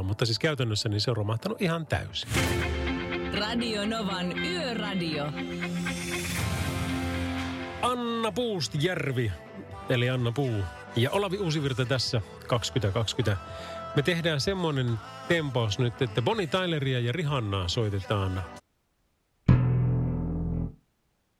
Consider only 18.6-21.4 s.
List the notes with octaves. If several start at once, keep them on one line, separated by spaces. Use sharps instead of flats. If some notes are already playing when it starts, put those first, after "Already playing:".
E1 B2 D3 F#3